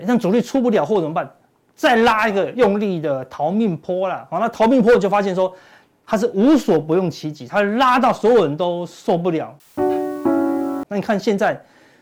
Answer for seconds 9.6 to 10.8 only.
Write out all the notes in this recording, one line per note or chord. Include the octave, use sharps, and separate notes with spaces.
D4 F#4
C#4 E4